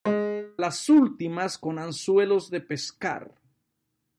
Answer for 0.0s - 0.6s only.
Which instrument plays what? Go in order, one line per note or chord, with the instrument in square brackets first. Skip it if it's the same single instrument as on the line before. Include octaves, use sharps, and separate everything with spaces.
[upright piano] G#3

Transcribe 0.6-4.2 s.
las últimas con anzuelos de pescar.